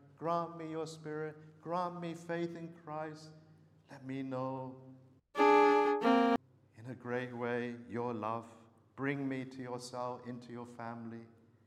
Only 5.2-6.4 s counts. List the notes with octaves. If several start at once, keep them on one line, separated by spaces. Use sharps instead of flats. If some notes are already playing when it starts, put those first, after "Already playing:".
D4 G#4
A#3 C4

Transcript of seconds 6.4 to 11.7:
in a great way your love. Bring me to yourself, into your family.